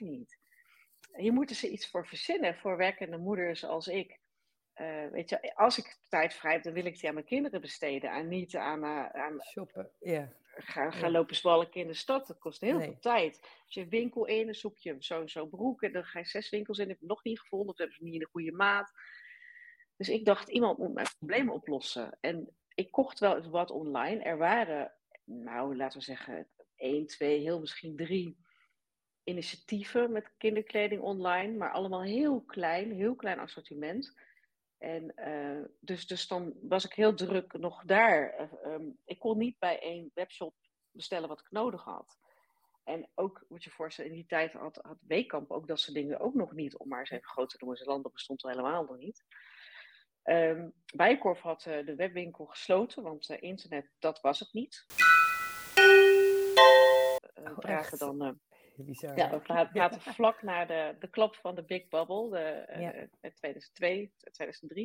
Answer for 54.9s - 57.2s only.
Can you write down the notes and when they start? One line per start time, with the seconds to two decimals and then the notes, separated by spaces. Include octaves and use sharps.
54.98 E6 F#6 B6 D#7
55.77 G4 G5 F#6 A#6 D#7 G7
56.57 C5 E5 A5 C6 A#6 B6